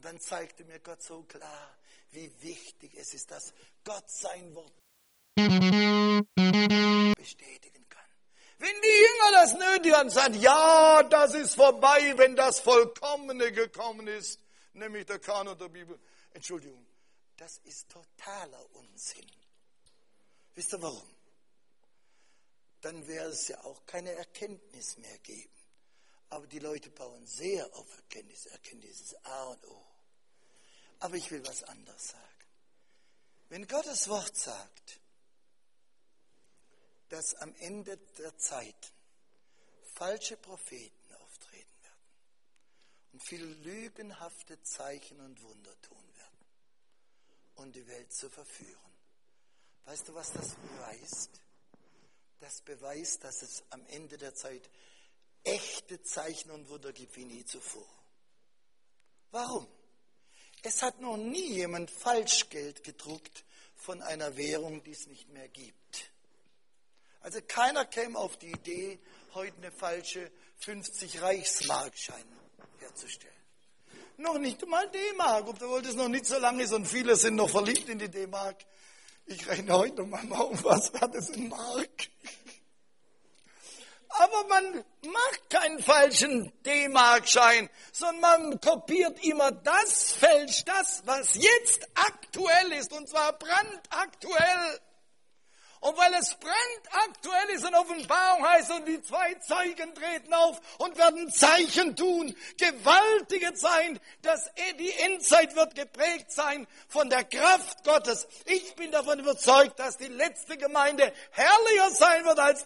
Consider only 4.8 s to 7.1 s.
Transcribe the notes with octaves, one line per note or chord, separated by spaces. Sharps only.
G#3
F#3
F#3
G#3
F#3
G#3
G#3